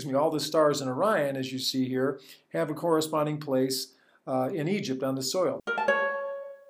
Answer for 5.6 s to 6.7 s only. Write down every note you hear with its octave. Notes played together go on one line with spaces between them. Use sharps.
A#4
A5
C#5